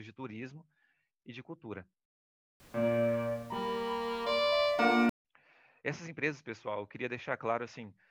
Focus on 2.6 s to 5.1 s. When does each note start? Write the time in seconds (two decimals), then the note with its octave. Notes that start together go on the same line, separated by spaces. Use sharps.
2.74 A#2 A#3 D5
3.50 G3 A#3 A#5 B5
4.26 D5 C6
4.51 E5
4.79 A#3 D4 F4 F#5 D6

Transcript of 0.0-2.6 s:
de turismo e de cultura.